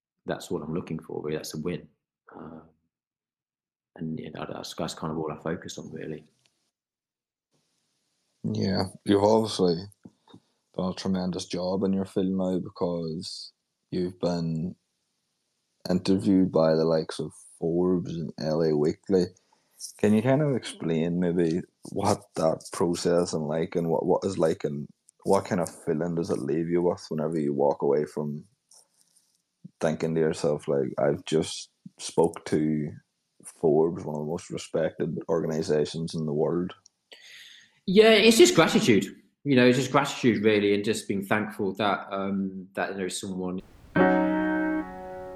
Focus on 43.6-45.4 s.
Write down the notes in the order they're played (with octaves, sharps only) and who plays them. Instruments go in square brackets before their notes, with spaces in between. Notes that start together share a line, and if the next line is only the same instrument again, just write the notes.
[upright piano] F#3 C#4 F#4 [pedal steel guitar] D#4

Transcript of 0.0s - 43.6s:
that's what i'm looking for really. That's a win. Uh, and you know that's, that's kind of all i focus on really. Yeah you've obviously done a tremendous job in your film now because you've been interviewed by the likes of Forbes and LA Weekly. Can you kind of explain maybe what that process and like and what, what is like and what kind of feeling does it leave you with whenever you walk away from thinking to yourself like I've just spoke to Forbes, one of the most respected organizations in the world? Yeah, it's just gratitude you know, just gratitude really, and just being thankful that um, that you know someone